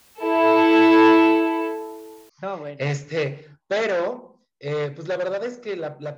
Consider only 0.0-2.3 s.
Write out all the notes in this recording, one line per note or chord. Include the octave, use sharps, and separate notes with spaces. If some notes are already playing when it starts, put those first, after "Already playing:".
E4 A4